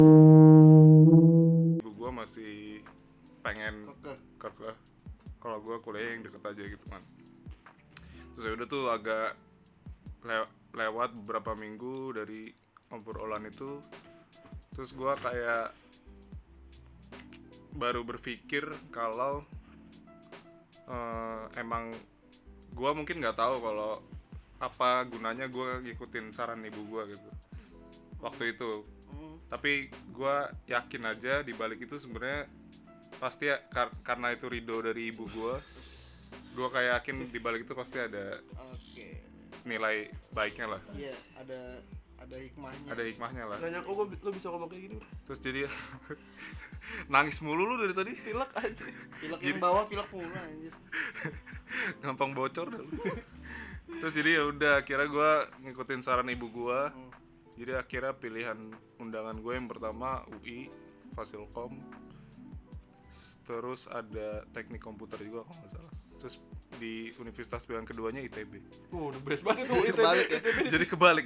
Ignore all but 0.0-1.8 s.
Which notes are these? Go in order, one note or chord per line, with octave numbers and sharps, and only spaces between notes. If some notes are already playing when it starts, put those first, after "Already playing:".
Already playing: D#3
E3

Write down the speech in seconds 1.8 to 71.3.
ibu gue masih pengen kekeh. kalau gue kuliah yang deket aja gitu kan terus ya udah tuh agak le- lewat beberapa minggu dari obrolan itu terus gue kayak baru berpikir kalau eh, emang gue mungkin nggak tahu kalau apa gunanya gue ngikutin saran ibu gue gitu. Waktu itu. Hmm. tapi gue yakin aja di balik itu sebenarnya pasti ya, kar- karena itu ridho dari ibu gue gue kayak yakin di balik itu pasti ada oke. nilai baiknya lah. Iya ada ada hikmahnya. Ada hikmahnya lah. Nyangka gua bi- lo bisa ngomong kayak gini? Bro terus jadi nangis mulu lu dari tadi. Pilek aja. Pilek yang bawah pilek mulu anjir. Gampang bocor dah lu. terus jadi ya udah akhirnya gue ngikutin saran ibu gue Hmm. jadi akhirnya pilihan undangan gue yang pertama UI Fasilkom. Terus ada teknik komputer juga kalau nggak salah. Terus di universitas pilihan keduanya ITB Oh udah best banget itu ITB Kebalik ya. jadi kebalik.